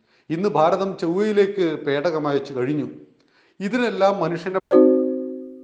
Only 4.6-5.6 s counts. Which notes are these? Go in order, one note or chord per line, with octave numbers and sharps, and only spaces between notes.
C4 D#4 F#4 C5 D5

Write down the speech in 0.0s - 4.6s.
ഇന്ന് ഭാരതം ചൊവ്വയിലേക്ക് പേടകമയച്ചു കഴിഞ്ഞു. ഇതിനെല്ലാം മനുഷ്യനെ